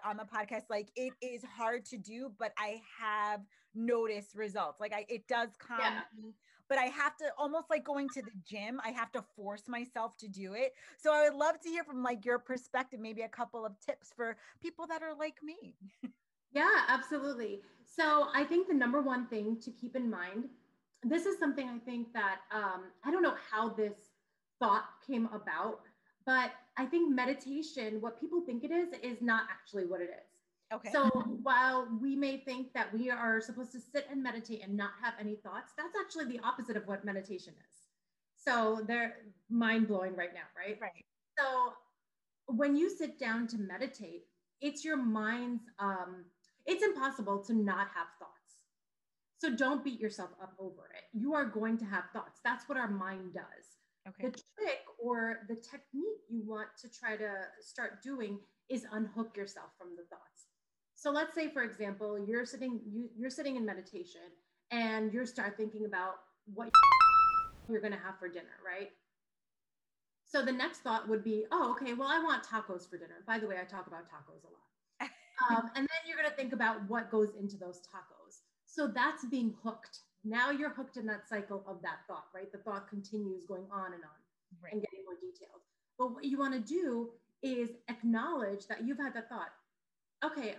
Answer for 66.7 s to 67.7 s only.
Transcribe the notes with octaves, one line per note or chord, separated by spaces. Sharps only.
E6
C#6
C6
E6